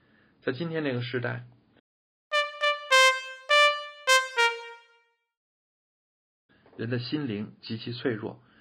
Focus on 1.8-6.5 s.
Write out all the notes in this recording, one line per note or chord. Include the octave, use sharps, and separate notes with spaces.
D5
D5
C5
D5
C5
A#4